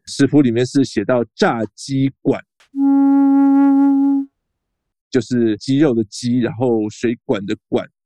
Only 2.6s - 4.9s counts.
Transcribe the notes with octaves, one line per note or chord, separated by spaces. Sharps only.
C#4